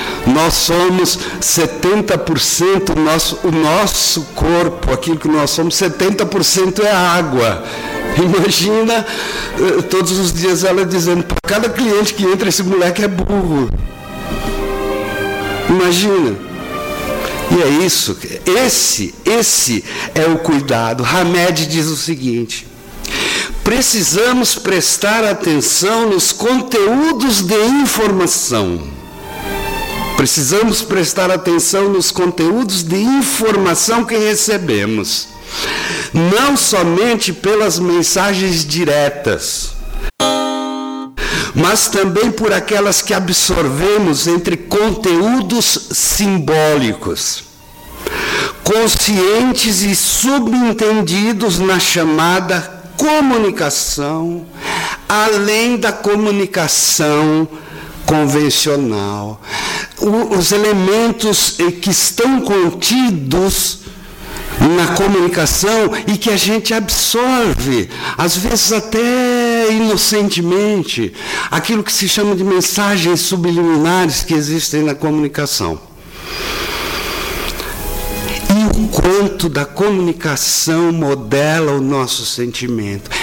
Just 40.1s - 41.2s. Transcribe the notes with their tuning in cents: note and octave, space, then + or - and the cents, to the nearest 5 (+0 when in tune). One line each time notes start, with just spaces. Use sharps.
C4 +20 D#4 -25 G#4 -35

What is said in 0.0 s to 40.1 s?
Nós somos 70%, o nosso, o nosso corpo, aquilo que nós somos, 70% é água. Imagina eh, todos os dias ela dizendo, para cada cliente que entra, esse moleque é burro. Imagina. E é isso, esse, esse é o cuidado. Hamed diz o seguinte: precisamos prestar atenção nos conteúdos de informação. Precisamos prestar atenção nos conteúdos de informação que recebemos, não somente pelas mensagens diretas,